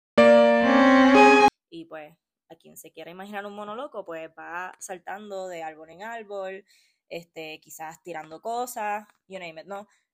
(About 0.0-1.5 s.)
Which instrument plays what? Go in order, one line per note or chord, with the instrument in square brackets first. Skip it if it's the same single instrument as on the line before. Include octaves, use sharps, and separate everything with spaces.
[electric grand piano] A#3 D5
[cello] C4 C#4
[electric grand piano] G#4 [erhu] G#5